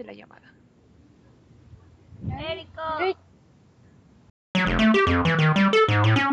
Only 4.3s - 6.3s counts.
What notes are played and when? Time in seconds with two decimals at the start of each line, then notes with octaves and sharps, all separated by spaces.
4.55 F#3
4.66 F1
4.79 A3
4.94 G4
5.07 F2
5.25 E3
5.39 D#3
5.56 G3
5.73 A4
5.88 G#2
6.04 A2
6.16 C#4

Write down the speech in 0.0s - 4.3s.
la llamada. Érico.